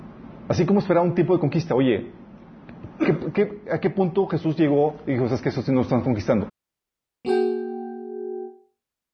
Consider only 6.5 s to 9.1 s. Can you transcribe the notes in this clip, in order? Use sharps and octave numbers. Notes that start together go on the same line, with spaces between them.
A#3 F#4 G#4 G5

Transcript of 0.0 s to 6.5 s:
Así como esperaba un tiempo de conquista. Oye, a qué punto Jesús llegó y dijo, es que esos sí nos están conquistando?